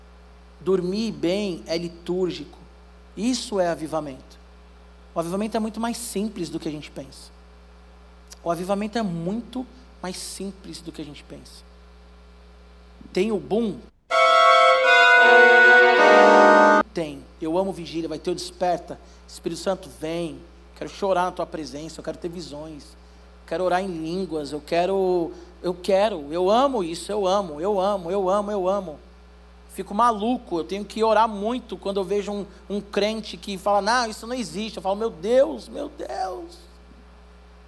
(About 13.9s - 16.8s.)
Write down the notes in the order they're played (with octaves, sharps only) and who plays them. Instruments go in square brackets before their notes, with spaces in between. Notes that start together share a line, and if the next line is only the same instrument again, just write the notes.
[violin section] C5 C#6 [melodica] E5 F5
[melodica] B4 [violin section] F5 D#6
[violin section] A#3 B3 F#4
[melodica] G#3 D4 D#4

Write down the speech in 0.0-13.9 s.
Dormir bem é litúrgico. Isso é avivamento. O avivamento é muito mais simples do que a gente pensa. O avivamento é muito mais simples do que a gente pensa. Tem o boom?